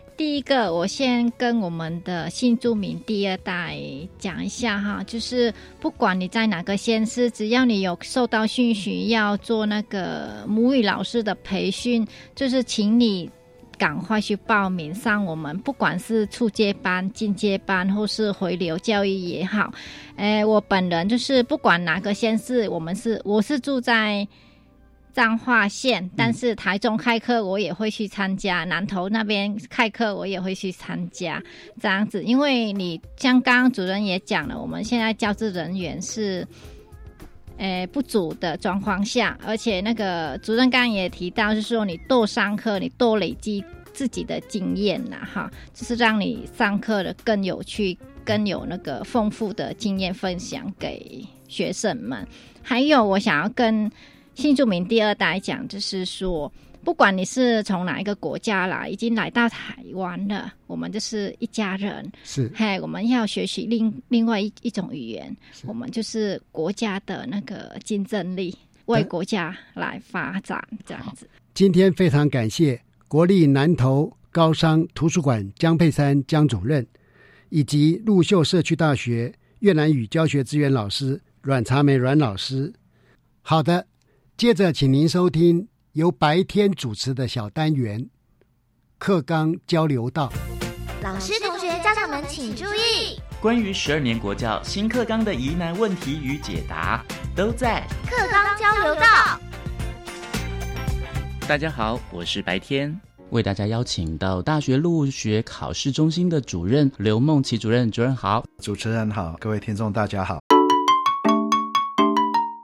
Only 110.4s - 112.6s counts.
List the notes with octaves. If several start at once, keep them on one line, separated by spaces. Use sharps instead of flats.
D4 F#4 A4 B5
B5
C6
C#6
A3 D4 G4 C#6
C#6
C#6
A3 D4 G4 C6
B5
A#5